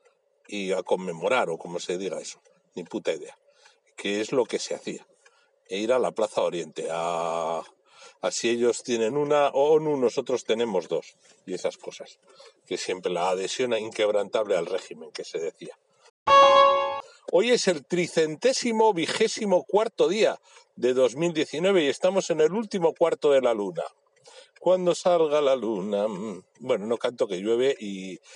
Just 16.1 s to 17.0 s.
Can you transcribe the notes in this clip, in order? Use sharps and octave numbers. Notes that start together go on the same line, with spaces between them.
C#5 A5 C#6
G#5 C6